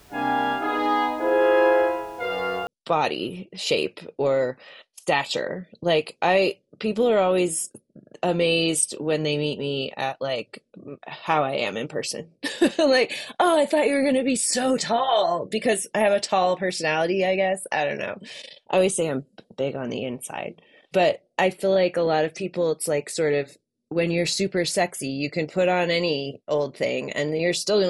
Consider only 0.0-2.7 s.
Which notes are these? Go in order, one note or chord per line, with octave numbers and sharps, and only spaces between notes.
C3 G3 A#3 D4 F5 G#5
B3 D#4 G#4
E4 F4 G#4 C5 F5 G#5
F#2 B4 F5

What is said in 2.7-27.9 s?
body shape or stature. Like I people are always amazed when they meet me at like how I am in person. Like, oh, I thought you were going to be so tall because I have a tall personality, I guess. I don't know. I always say I'm big on the inside. But I feel like a lot of people, it's like sort of when you're super sexy, you can put on any old thing and you're still going